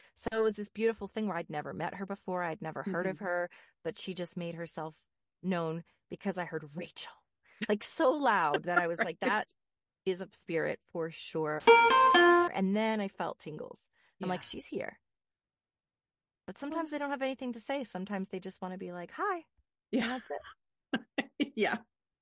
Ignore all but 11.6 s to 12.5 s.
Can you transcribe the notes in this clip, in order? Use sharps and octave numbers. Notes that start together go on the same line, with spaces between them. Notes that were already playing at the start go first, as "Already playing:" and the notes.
A#4
C5
F4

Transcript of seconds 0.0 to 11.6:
So it was this beautiful thing where I'd never met her before. I'd never heard of Mhm. her, but she just made herself known because I heard Rachel like so loud that I was like, that is a spirit for sure.